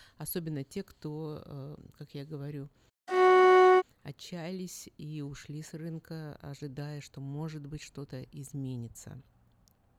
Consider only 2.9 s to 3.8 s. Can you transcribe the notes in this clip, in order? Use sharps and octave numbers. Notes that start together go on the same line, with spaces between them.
F#4